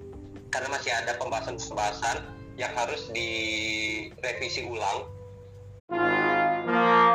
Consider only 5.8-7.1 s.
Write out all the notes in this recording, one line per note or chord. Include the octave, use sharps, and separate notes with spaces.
G#1 F4
F3 A#3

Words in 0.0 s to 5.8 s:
Karena masih ada pembahasan-pembahasan yang harus direvisi ulang.